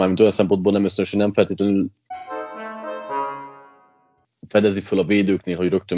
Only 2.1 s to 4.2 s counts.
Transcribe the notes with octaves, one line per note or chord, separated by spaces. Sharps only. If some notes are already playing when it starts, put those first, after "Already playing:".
Already playing: F#5
D#4 A4 C5
A3
D#4 A4 C5
C#3